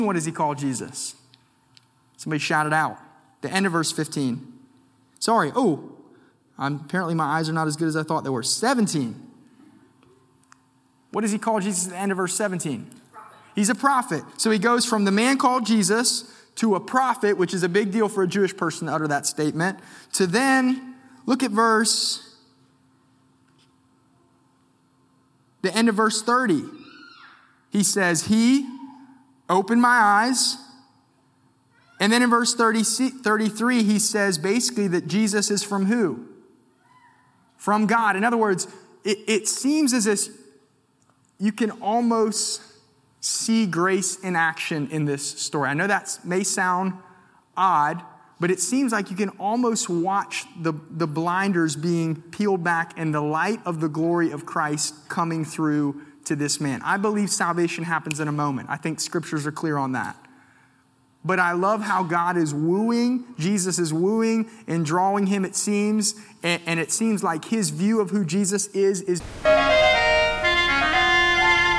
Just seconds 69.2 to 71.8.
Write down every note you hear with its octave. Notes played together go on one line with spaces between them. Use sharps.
C#4 D#5
C#4 F5
C5 F5
C5 F#5
A#4 F5
F4
F4
C#4
D#4 F5
F4 F#5
F#5
A5